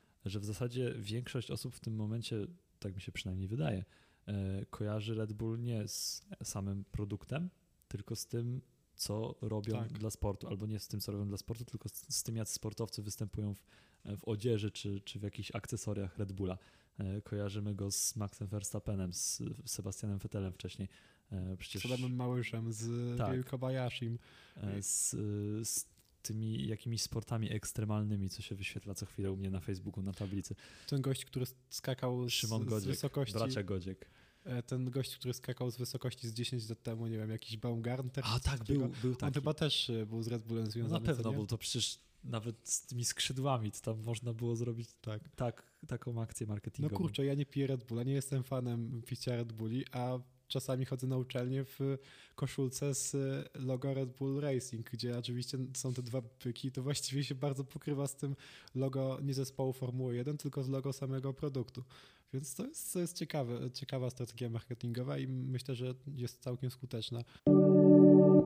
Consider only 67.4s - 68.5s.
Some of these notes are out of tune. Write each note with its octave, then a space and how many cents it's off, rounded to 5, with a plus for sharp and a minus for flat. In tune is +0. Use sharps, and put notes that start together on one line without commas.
D3 +0 F#3 +35 D4 +10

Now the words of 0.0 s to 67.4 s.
że w zasadzie większość osób w tym momencie, tak mi się przynajmniej wydaje, kojarzy Red Bull nie z samym produktem, tylko z tym, co robią tak. dla sportu, albo nie z tym, co robią dla sportu, tylko z, tym, jak sportowcy występują w, w odzieży czy, czy w jakichś akcesoriach Red Bulla. E, kojarzymy go z Maxem Verstappenem, z Sebastianem Vettelem wcześniej. E, przecież... Z Adamem Małyszem, z tak. Kobayashim. Z, z tymi jakimiś sportami ekstremalnymi, co się wyświetla co chwilę u mnie na Facebooku, na tablicy. Ten gość, który skakał z, Szymon Godziek, z wysokości... bracia Godziek. E, ten gość, który skakał z wysokości z 10 lat temu, nie wiem, jakiś Baumgartner. A tak, był, był taki. On chyba też e, był z Red Bullem związany. Na pewno, bo to przecież nawet z tymi skrzydłami, to tam można było zrobić tak. tak taką akcję marketingową. No kurczę, ja nie piję Red Bulla, nie jestem fanem picia Red Bulli, a czasami chodzę na uczelnię w koszulce z logo Red Bull Racing, gdzie oczywiście są te dwa pyki, to właściwie się bardzo pokrywa z tym logo nie zespołu Formuły 1, tylko z logo samego produktu. Więc to jest, to jest ciekawe, ciekawa strategia marketingowa i myślę, że jest całkiem skuteczna.